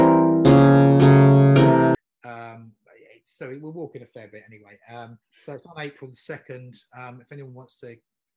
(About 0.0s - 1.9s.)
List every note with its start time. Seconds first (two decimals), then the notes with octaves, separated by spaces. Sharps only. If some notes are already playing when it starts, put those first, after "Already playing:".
Already playing: E3 G3 C4 A#4
0.45 C#3 F3 A#3 C#4
1.00 C#3 F#3 A3
1.56 C3 E3 A3 A#4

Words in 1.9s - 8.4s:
um, it's, so we're walking a fair bit anyway. Um, so it's on April the second. Um, if anyone wants to